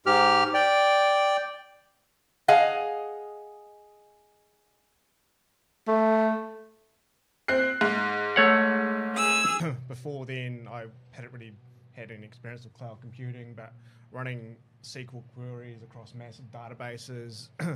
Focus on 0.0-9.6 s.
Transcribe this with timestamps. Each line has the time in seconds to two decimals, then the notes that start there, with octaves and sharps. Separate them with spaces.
0.06 G#2 G4 F6
0.54 D5 G5
2.48 G#4 D#5 F5 F#5
5.88 A3
7.48 C4 F#6 C7
7.81 G#2
8.36 A3 C#5 F#5
9.15 G#4 E6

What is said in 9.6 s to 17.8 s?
before then I hadn't really had any experience with cloud computing, but running SQL queries across massive databases